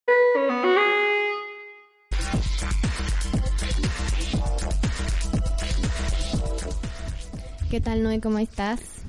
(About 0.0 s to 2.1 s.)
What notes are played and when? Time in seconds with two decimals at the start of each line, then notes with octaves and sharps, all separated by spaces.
0.08 B4
0.36 C#4
0.50 B3
0.64 F#4
0.77 G#4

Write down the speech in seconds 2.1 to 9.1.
¿Qué tal, Noé? ¿Cómo estás?